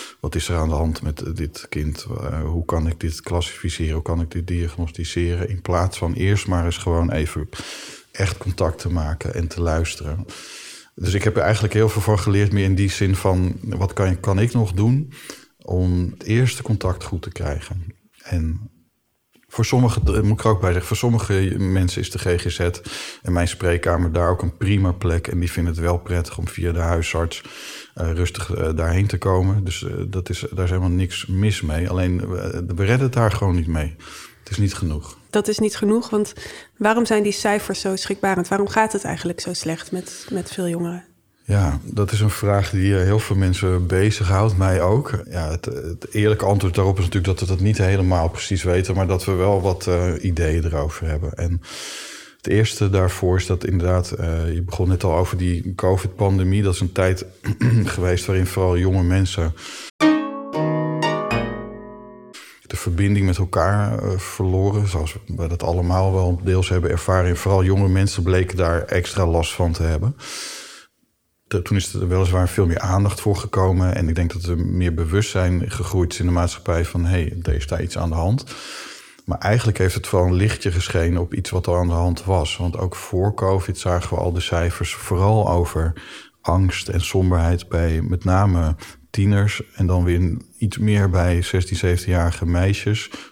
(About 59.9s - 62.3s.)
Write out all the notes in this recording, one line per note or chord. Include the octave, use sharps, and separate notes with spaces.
A3 C#4 D#4 E5 D6
B2 D#3
G#3 F#4 D5 A#5
G#1 A#2 D#5 F#5 D#7